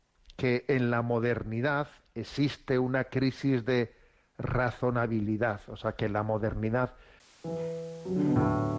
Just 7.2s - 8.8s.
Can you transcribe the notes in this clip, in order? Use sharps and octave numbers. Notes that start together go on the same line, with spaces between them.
E3
F#3
D3
B2
A2